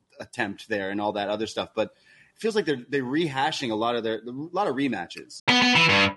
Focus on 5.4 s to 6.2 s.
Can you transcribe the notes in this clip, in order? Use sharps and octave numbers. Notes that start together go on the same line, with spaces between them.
B3
B3
E3
G2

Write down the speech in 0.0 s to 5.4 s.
attempt there and all that other stuff, but it feels like they're they're rehashing a lot of their a lot of rematches.